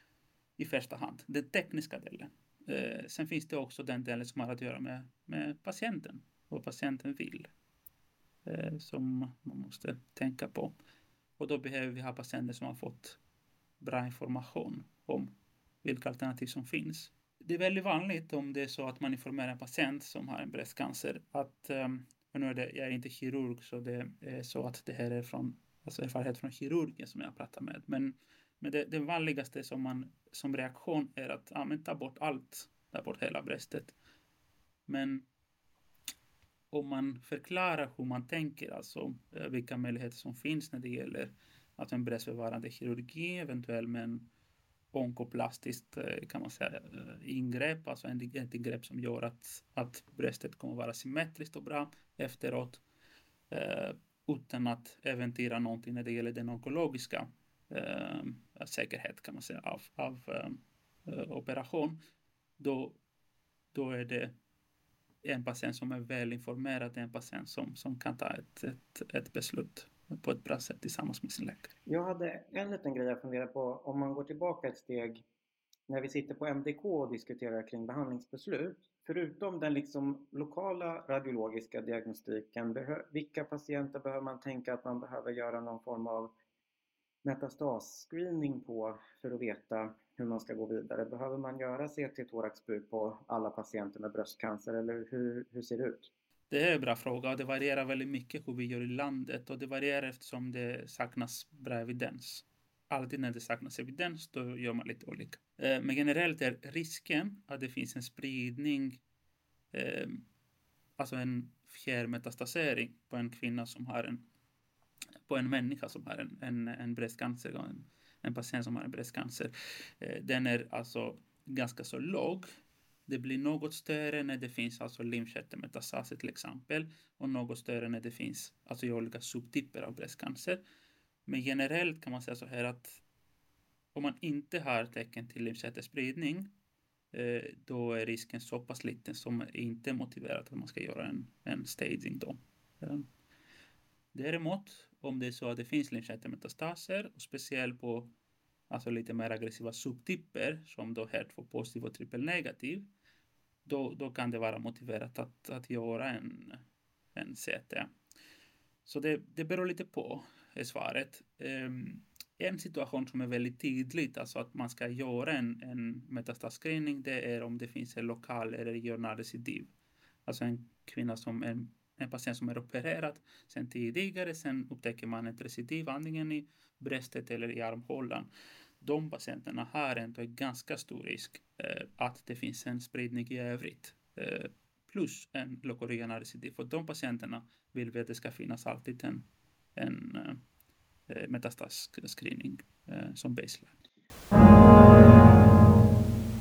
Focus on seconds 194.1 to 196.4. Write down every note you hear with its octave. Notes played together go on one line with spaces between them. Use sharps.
A1 F#2 A#2 D#3 G#3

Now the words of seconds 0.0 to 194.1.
i första hand den tekniska delen. Eh, sen finns det också den delen som har att göra med, med patienten, vad patienten vill eh, som man måste tänka på. Och då behöver vi ha patienter som har fått bra information om vilka alternativ som finns. Det är väldigt vanligt om det är så att man informerar en patient som har en bröstcancer att, um, nu är det, jag är inte kirurg så det är så att det här är från alltså erfarenhet från kirurgen som jag pratar med. Men, men det, det vanligaste som, man, som reaktion är att ja, men ta bort allt, ta bort hela bröstet. Men om man förklarar hur man tänker, alltså eh, vilka möjligheter som finns när det gäller att en bröstbevarande kirurgi, eventuellt med en onkoplastiskt eh, kan man säga eh, ingrepp, alltså ett ingrepp som gör att, att bröstet kommer vara symmetriskt och bra efteråt eh, utan att äventyra någonting när det gäller den onkologiska säkerhet kan man säga av, av operation. Då, då är det en patient som är väl informerad, en patient som, som kan ta ett, ett, ett beslut på ett bra sätt tillsammans med sin läkare. Jag hade en liten grej jag funderar på. Om man går tillbaka ett steg när vi sitter på MDK och diskuterar kring behandlingsbeslut. Förutom den liksom lokala radiologiska diagnostiken, vilka patienter behöver man tänka att man behöver göra någon form av metastasscreening på för att veta hur man ska gå vidare? Behöver man göra CT-thoraxbruk på alla patienter med bröstcancer eller hur, hur ser det ut? Det är en bra fråga och det varierar väldigt mycket hur vi gör i landet och det varierar eftersom det saknas bra evidens. Alltid när det saknas evidens då gör man lite olika. Eh, men generellt är risken att det finns en spridning, eh, alltså en fjärrmetastasering på en kvinna som har en, på en människa som har en, en, en bröstcancer, en, en patient som har en bröstcancer. Eh, den är alltså ganska så låg det blir något större när det finns alltså lymfkörtelmetastaser till exempel och något större när det finns alltså i olika subtyper av bröstcancer. Men generellt kan man säga så här att om man inte har tecken till lymfkörtelspridning eh, då är risken så pass liten som inte är motiverat att man ska göra en, en staging då. Eh, däremot om det är så att det finns lymfkörtelmetastaser och speciellt på alltså lite mer aggressiva subtyper som då HER2 positiv och trippelnegativ, då, då kan det vara motiverat att, att göra en, en CT. Så det, det beror lite på, är svaret. Um, en situation som är väldigt tydligt, alltså att man ska göra en, en metastasscreening, det är om det finns en lokal eller regional recidiv. Alltså en kvinna som en, en patient som är opererad sen tidigare, sen upptäcker man ett recidiv antingen i bröstet eller i armhålan de patienterna har ändå en ganska stor risk eh, att det finns en spridning i övrigt. Eh, plus en lokoregional recidiv. För de patienterna vill vi att det ska finnas alltid en, en eh, eh metastasscreening eh, som baseline.